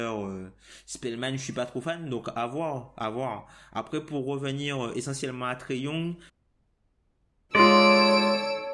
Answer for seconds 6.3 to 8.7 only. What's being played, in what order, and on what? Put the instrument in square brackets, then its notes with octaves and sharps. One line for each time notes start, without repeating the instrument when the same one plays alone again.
[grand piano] G#3 F4 [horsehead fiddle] A4 C#5 [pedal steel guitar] D5 [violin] E6 D7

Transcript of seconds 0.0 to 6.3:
euh, Spellman, je suis pas trop fan donc à voir, à voir. Après pour revenir euh, essentiellement à Trey Young,